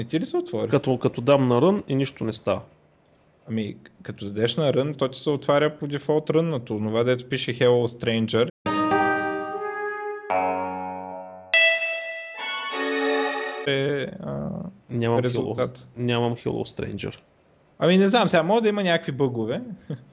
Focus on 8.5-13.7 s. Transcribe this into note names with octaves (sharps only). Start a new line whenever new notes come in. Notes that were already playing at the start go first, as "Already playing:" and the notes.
D#4
G4
G#4
F#2
E5
A5 C#6 F#6
C#4 F#4 A4 D5 D#6 A#6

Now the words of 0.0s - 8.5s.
ти ли се отвори? Като, като дам на рън и нищо не става. Ами, като дадеш на рън, то ти се отваря по дефолт ръннато. Това, дето пише Hello Stranger